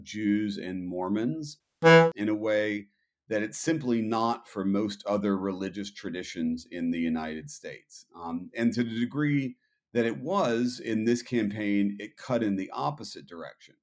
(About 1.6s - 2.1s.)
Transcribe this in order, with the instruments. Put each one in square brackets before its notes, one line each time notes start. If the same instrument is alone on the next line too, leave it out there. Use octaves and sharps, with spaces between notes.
[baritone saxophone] E3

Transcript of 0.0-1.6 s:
Jews and Mormons